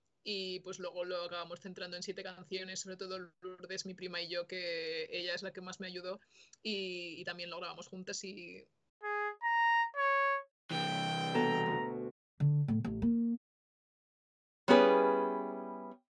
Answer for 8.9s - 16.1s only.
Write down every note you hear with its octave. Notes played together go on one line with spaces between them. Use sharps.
G#4
A#5
C#5
C2 E3 G5
B2 A4 A#5
D2
D3
A2
A1
A#3
G3 B3 C#4 E4 G#4 B4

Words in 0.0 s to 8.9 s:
Y pues luego lo acabamos centrando en siete canciones, sobre todo Lourdes, mi prima y yo, que ella es la que más me ayudó y, y también lo grabamos juntas y...